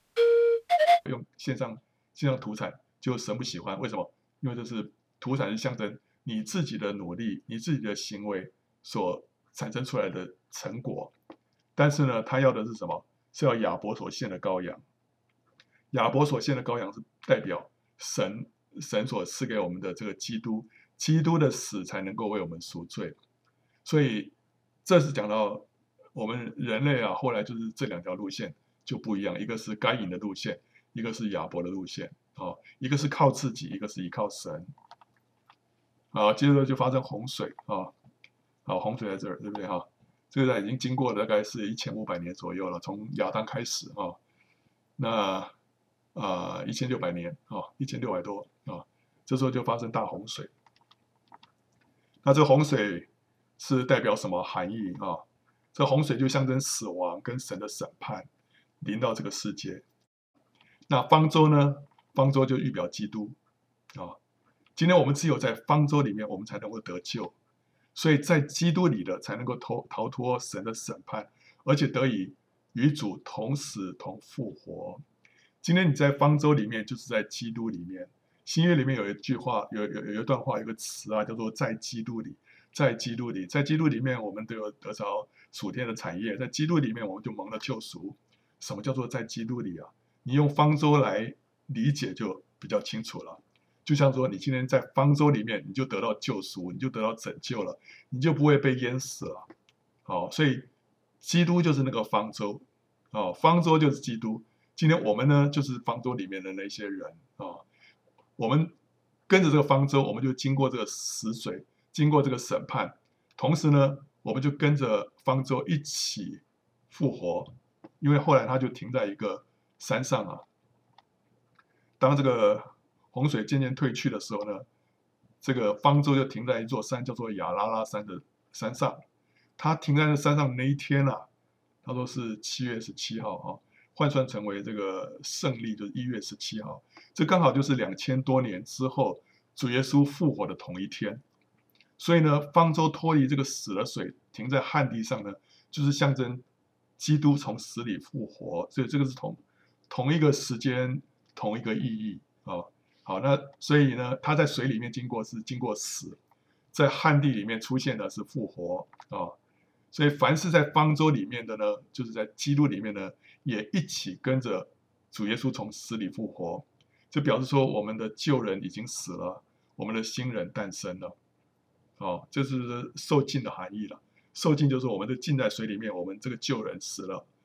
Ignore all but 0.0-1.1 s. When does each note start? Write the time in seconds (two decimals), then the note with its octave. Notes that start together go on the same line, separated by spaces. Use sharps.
0.17 A#4
0.70 F5
0.79 D#5
0.86 F5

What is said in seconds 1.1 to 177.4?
用献上献上土产。就神不喜欢，为什么？因为这是土产，是象征你自己的努力、你自己的行为所产生出来的成果。但是呢，他要的是什么？是要亚伯所献的羔羊。亚伯所献的羔羊是代表神，神所赐给我们的这个基督，基督的死才能够为我们赎罪。所以这是讲到我们人类啊，后来就是这两条路线就不一样，一个是该隐的路线，一个是亚伯的路线。哦，一个是靠自己，一个是依靠神。好，接着就发生洪水啊，好，洪水在这儿，对不对哈？这个在已经经过大概是一千五百年左右了，从亚当开始啊，那啊一千六百年啊，一千六百多啊，这时候就发生大洪水。那这洪水是代表什么含义啊？这洪水就象征死亡跟神的审判临到这个世界。那方舟呢？方舟就预表基督啊！今天我们只有在方舟里面，我们才能够得救，所以在基督里的才能够逃逃脱神的审判，而且得以与主同死同复活。今天你在方舟里面，就是在基督里面。新约里面有一句话，有有有一段话，有个词啊，叫做“在基督里”。在基督里，在基督里面，我们都有得着属天的产业。在基督里面，我们就蒙了救赎。什么叫做在基督里啊？你用方舟来。理解就比较清楚了，就像说你今天在方舟里面，你就得到救赎，你就得到拯救了，你就不会被淹死了。好，所以基督就是那个方舟，哦，方舟就是基督。今天我们呢，就是方舟里面的那些人啊，我们跟着这个方舟，我们就经过这个死水，经过这个审判，同时呢，我们就跟着方舟一起复活，因为后来他就停在一个山上啊。当这个洪水渐渐退去的时候呢，这个方舟就停在一座山，叫做亚拉拉山的山上。他停在那山上那一天啊，他说是七月十七号啊，换算成为这个圣历就是一月十七号，这刚好就是两千多年之后主耶稣复活的同一天。所以呢，方舟脱离这个死的水，停在旱地上呢，就是象征基督从死里复活。所以这个是同同一个时间。同一个意义啊，好，那所以呢，他在水里面经过是经过死，在旱地里面出现的是复活啊，所以凡是在方舟里面的呢，就是在基督里面呢，也一起跟着主耶稣从死里复活，就表示说我们的旧人已经死了，我们的新人诞生了，哦，这是受浸的含义了。受浸就是我们的浸在水里面，我们这个旧人死了，